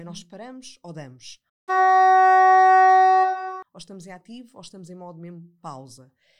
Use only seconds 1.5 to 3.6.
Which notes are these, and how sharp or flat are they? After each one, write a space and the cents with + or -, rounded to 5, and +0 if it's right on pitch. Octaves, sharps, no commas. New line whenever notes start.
F#4 +25